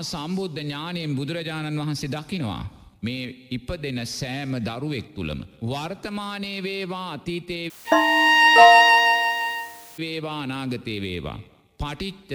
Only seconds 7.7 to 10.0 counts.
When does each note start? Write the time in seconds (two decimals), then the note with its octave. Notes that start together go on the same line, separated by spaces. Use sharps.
7.92 D#4 E5 A#5 C6
8.56 A#4 F5 C6